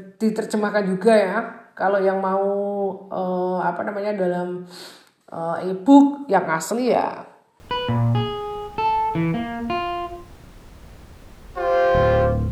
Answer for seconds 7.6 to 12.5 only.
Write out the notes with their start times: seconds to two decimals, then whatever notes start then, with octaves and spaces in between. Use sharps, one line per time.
7.71 B4
7.88 A#2
8.15 G#4
8.78 A4
9.15 E3
9.34 A#3
9.70 F4
11.58 F4 G4 C5
11.95 D1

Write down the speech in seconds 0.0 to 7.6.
diterjemahkan juga ya. Kalau yang mau uh, apa namanya dalam uh, e-book yang asli ya